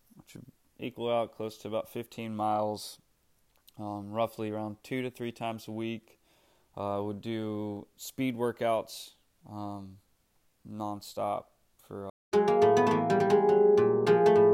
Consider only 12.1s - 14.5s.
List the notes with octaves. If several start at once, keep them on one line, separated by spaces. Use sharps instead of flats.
F#3 G#3
A#3
A2 A3
B3
E3 A3 A#3
G3
G3
G#3
F#3
A#2
F3 G#3
A3
A2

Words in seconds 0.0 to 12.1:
which would equal out close to about 15 miles, um, roughly around two to three times a week. Uh, I would do speed workouts um, nonstop for